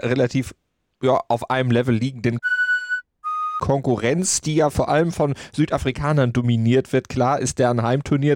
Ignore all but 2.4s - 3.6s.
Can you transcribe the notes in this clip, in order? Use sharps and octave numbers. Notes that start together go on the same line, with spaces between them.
F#6
D#6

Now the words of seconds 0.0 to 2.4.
relativ ja, auf einem Level liegenden